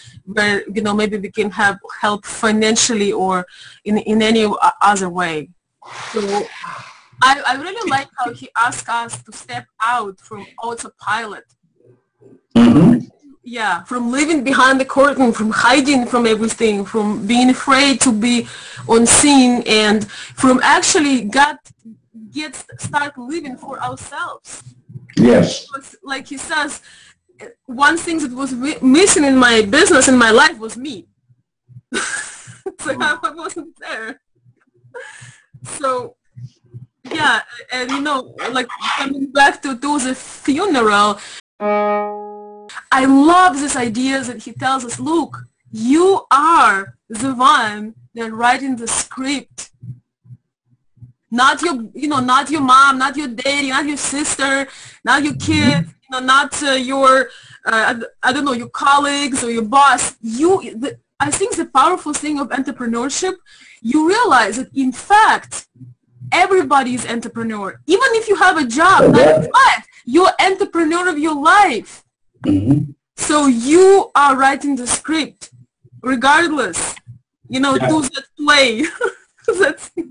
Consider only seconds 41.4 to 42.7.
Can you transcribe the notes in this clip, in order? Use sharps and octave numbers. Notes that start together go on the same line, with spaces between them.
G#3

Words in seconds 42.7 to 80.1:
i love this idea that he tells us look you are the one that writing the script. Not your you know not your mom not your daddy not your sister not your kids you know not uh, your uh, I, I don't know your colleagues or your boss. You the, i think the powerful thing of entrepreneurship you realize that in fact everybody is entrepreneur even if you have a job nine to five, you're entrepreneur of your life hmm so you are writing the script regardless you know Yeah. do that play that's